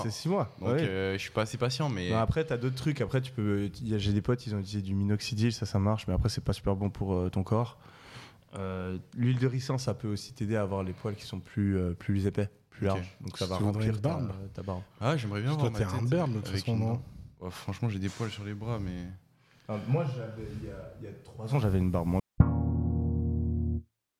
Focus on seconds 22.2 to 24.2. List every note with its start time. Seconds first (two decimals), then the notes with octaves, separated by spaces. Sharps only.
22.40 E2 A#2 D#3 C#4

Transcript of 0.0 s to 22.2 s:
C'est six mois. Donc Ouais. euh, je suis pas assez patient, mais. Non, après, t'as d'autres trucs. Après, tu peux. J'ai des potes, ils ont utilisé du minoxidil, ça, ça marche. Mais après, c'est pas super bon pour euh, ton corps. Euh, L'huile de ricin, ça peut aussi t'aider à avoir les poils qui sont plus, euh, plus épais, plus larges. Donc ça va remplir ta, barbe ta barbe. Ah, j'aimerais bien Toi, voir t'es ma un tête berbe, de toute façon, non. Ouais, franchement, j'ai des poils sur les bras, mais. Alors, moi, j'avais, il y a, il y a trois ans, j'avais une barbe moins